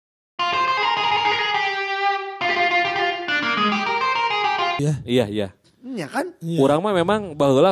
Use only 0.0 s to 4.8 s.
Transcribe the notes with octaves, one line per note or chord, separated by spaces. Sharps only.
F4
C5
C5
G#4
A#4
G#4
A#4
G#4
A#4
G#4
A#4
G#4
G4
F4
G4
F4
F4
G4
G4
F4
D4
A#3
G#3
G4
A#4
C5
A#4
G#4
G4
F4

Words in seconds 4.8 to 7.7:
ya. Iya, iya. Iya kan? Iya. Urang mah memang baheula